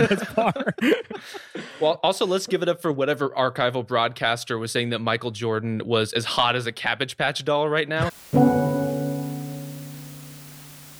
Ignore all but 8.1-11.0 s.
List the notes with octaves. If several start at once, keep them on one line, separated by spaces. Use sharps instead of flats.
D3 B3 C#4 B4 F#5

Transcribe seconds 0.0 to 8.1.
thus far." well, also let's give it up for whatever archival broadcaster was saying that Michael Jordan was as hot as a Cabbage Patch doll right now.